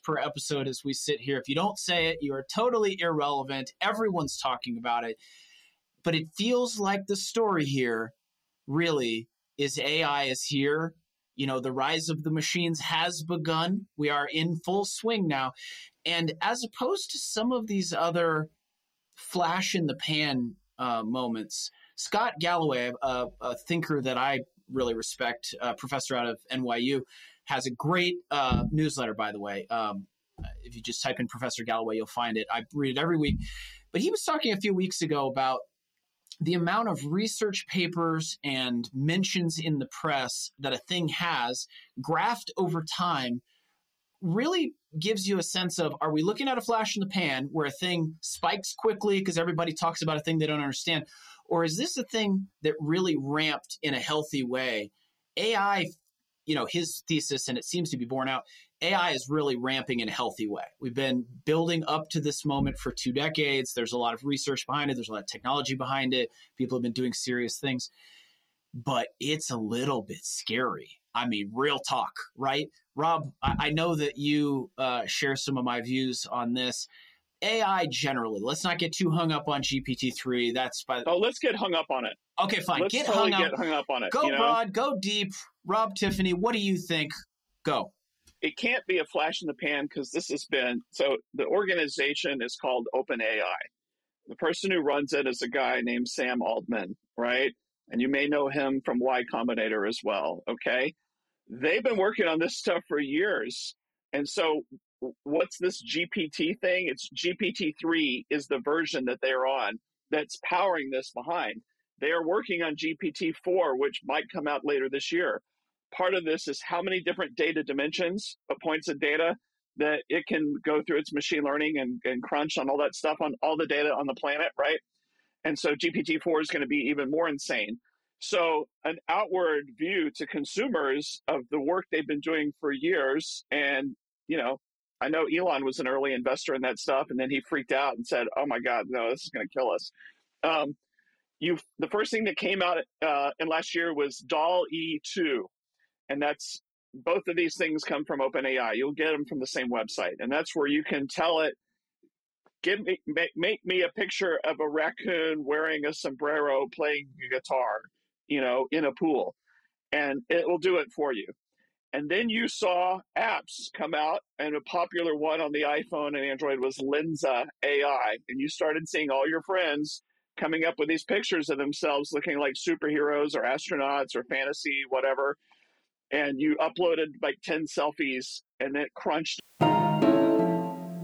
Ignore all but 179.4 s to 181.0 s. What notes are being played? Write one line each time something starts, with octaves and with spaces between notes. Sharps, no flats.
D#3 G#3 D#4 F4 F5 A#5
A3 C4 C#4 D#4 E4 A4
F3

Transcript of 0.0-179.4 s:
per episode as we sit here. If you don't say it, you are totally irrelevant. Everyone's talking about it. But it feels like the story here really is AI is here. You know, the rise of the machines has begun. We are in full swing now. And as opposed to some of these other flash in the pan uh, moments, Scott Galloway, a, a, thinker that I really respect, professor out of NYU, has a great uh, newsletter, by the way. Um, if you just type in Professor Galloway, you'll find it. I read it every week. But he was talking a few weeks ago about the amount of research papers and mentions in the press that a thing has graphed over time really gives you a sense of are we looking at a flash in the pan where a thing spikes quickly because everybody talks about a thing they don't understand? Or is this a thing that really ramped in a healthy way? Ai you know his thesis and it seems to be borne out AI is really ramping in a healthy way. We've been building up to this moment for two decades. There's a lot of research behind it, there's a lot of technology behind it. People have been doing serious things, but it's a little bit scary. I mean, real talk, right? Rob, I, I know that you uh, share some of my views on this. AI generally, let's not get too hung up on GPT 3. That's by the- Oh, let's get hung up on it. Okay, fine. Let's get, totally hung get hung up on it. Go you know? broad, go deep. Rob Tiffany, what do you think? Go it can't be a flash in the pan because this has been so the organization is called OpenAI. The person who runs it is a guy named Sam Altman, right? And you may know him from Y Combinator as well. Okay. They've been working on this stuff for years. And so what's this GPT thing? It's GPT 3 is the version that they're on that's powering this behind. They are working on GPT 4, which might come out later this year part of this is how many different data dimensions, points of data that it can go through its machine learning and, and crunch on all that stuff on all the data on the planet, right? And so GPT-4 is going to be even more insane. So an outward view to consumers of the work they've been doing for years. And, you know, I know Elon was an early investor in that stuff, and then he freaked out and said, "Oh my God, no, this is going to kill us." Um, you, the first thing that came out uh, in last year was DALL-E 2, and that's both of these things come from OpenAI. You'll get them from the same website, and that's where you can tell it, give me make, make me a picture of a raccoon wearing a sombrero playing a guitar, you know, in a pool, and it will do it for you. And then you saw apps come out, and a popular one on the iPhone and Android was Lensa AI, and you started seeing all your friends coming up with these pictures of themselves looking like superheroes or astronauts or fantasy whatever and you uploaded like 10 selfies and it crunched